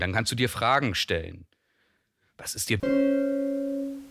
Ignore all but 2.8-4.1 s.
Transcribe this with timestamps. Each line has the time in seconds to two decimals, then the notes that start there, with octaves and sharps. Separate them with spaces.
2.83 C#4 C5